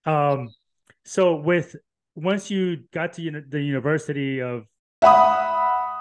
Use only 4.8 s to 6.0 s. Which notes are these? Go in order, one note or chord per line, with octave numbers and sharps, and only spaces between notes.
E5 F#5 B5 D#6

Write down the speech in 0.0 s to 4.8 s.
Um, so with once you got to the University of